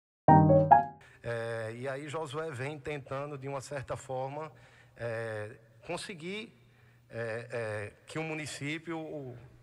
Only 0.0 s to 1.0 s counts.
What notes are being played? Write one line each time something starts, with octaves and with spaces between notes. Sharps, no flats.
G2 D#3 G5 A#5
C#5
F5 G#5